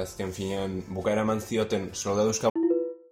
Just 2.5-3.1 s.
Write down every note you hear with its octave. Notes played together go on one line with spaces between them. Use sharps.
E4
F4
B4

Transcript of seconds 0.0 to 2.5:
azken finean bukaera eman zioten soldaduzka